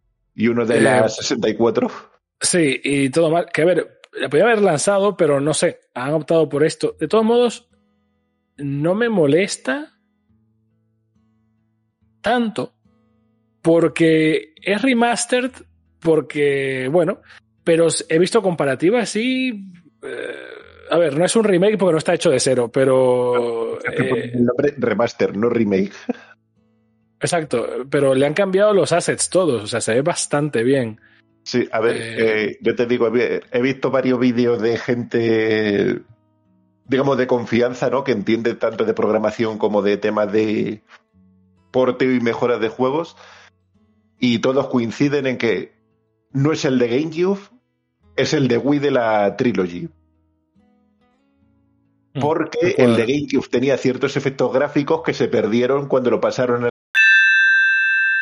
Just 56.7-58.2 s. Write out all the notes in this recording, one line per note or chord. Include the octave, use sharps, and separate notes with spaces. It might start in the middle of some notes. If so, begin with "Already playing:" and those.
G6 A6 E7